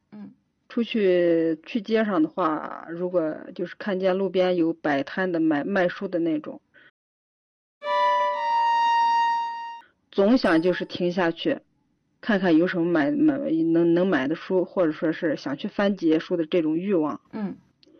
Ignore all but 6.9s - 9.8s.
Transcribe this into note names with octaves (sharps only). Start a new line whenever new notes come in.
D5 B5
A#5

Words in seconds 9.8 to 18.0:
总想就是停下去，看看有什么买买能能买的书，或者说是想去翻几页书的这种欲望，嗯